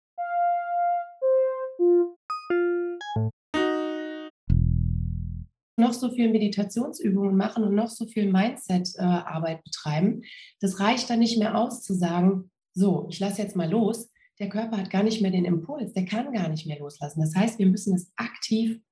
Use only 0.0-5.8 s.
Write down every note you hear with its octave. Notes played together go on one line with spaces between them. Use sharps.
F5
C5
F4
D#6
F4
G#5
A2
D#4 F#4
E1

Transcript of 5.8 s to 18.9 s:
noch so viel Meditationsübungen machen und noch so viel Mindset-Arbeit betreiben. Das reicht dann nicht mehr aus zu sagen, so, ich lasse jetzt mal los. Der Körper hat gar nicht mehr den Impuls, der kann gar nicht mehr loslassen. Das heißt, wir müssen es aktiv